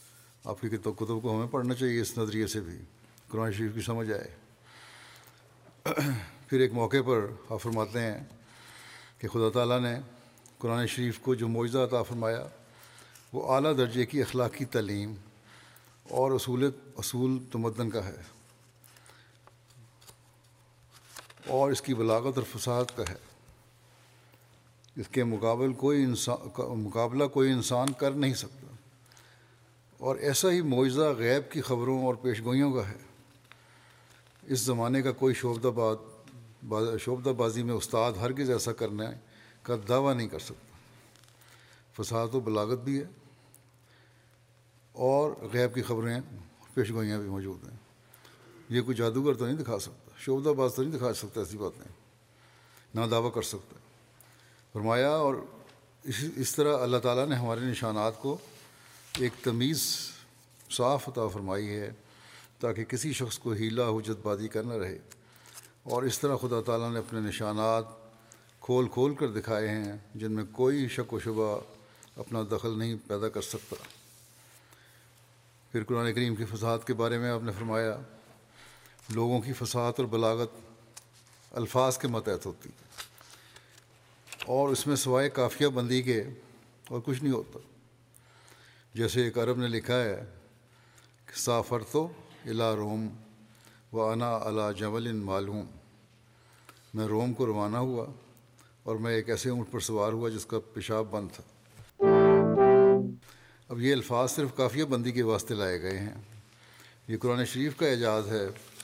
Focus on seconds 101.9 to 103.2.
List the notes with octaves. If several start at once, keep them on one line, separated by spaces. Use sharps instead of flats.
A2 E3 A3 D4 E4 G4
B2 G3 C4 E4 G4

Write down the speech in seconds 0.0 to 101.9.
آپ کی کتب کتب کو ہمیں پڑھنا چاہیے اس نظریے سے بھی۔ قرآن شریف کی سمجھ آئے۔ پھر ایک موقع پر آپ فرماتے ہیں کہ خدا تعالیٰ نے قرآن شریف کو جو معجزہ عطا فرمایا، وہ اعلیٰ درجے کی اخلاقی تعلیم اور اصول اصول تمدن کا ہے۔ اور اس کی بلاغت اور فساد کا ہے۔ اس کے مقابل کوئی انسان مقابلہ کوئی انسان کر نہیں سکتا۔ اور ایسا ہی معجزہ غیب کی خبروں اور پیش گوئیوں کا ہے۔ اس زمانے کا کوئی شعبدہ باد شعبدہ بازی میں استاد ہرگز ایسا کرنے کا دعویٰ نہیں کر سکتا۔ فساد و بلاغت بھی ہے۔ اور غیب کی خبریں، پیش گوئیاں بھی موجود ہیں۔ یہ کوئی جادوگر تو نہیں دکھا سکتا، شعبدہ باز تو نہیں دکھا سکتا ایسی باتیں نہ دعویٰ کر سکتا۔ فرمایا، اور اس اس طرح اللہ تعالیٰ نے ہمارے نشانات کو ایک تمیز صاف عطا فرمائی ہے، تاکہ کسی شخص کو ہیلا حجت بازی کرنا رہے۔ اور اس طرح خدا تعالیٰ نے اپنے نشانات کھول کھول کر دکھائے ہیں، جن میں کوئی شک و شبہ اپنا دخل نہیں پیدا کر سکتا۔ پھر قرآن کریم کی فساد کے بارے میں آپ نے فرمایا، لوگوں کی فساد اور بلاغت الفاظ کے متحد ہوتی۔ اور اس میں سوائے کافیہ بندی کے اور کچھ نہیں ہوتا۔ جیسے ایک عرب نے لکھا ہے کہ سافر تو الا روم و انا علا جمل معلوم۔ میں روم کو روانہ ہوا اور میں ایک ایسے اونٹ پر سوار ہوا جس کا پیشاب بند تھا۔